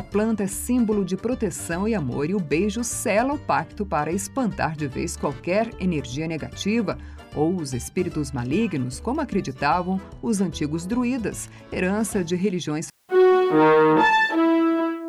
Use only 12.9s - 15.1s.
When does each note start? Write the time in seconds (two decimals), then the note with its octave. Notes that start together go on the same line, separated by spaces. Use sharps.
13.13 F#4
13.54 D#3
13.99 A5
14.35 E4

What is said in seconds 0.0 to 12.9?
a planta é símbolo de proteção e amor e o beijo sela o pacto para espantar de vez qualquer energia negativa ou os espíritos malignos, como acreditavam os antigos druidas, herança de religiões